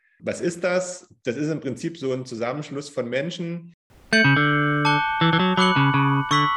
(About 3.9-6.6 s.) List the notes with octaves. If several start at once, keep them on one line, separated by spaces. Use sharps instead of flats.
A3 G6 C#7 F#7
C#3
D3
A5 D6 F#6 C#7 G7
E3
E3
F#3
F#3 B5 D6 F#6 C#7 F#7
C#3
C#3
D3 C#6 E6 B6 F#7